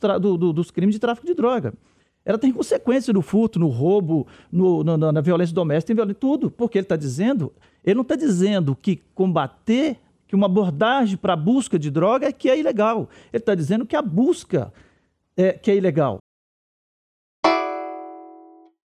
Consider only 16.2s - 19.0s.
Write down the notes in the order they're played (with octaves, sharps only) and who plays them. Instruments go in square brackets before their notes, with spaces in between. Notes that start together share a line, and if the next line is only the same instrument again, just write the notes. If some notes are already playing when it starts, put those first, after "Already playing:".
[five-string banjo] E4 F#4 G#4 D5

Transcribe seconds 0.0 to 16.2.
do, do, dos crimes de tráfico de droga. Ela tem consequência no furto, no roubo, no, no, na violência doméstica, em violência, tudo. Porque ele está dizendo, ele não está dizendo que combater, que uma abordagem para a busca de droga é que é ilegal. Ele está dizendo que a busca é, que é ilegal,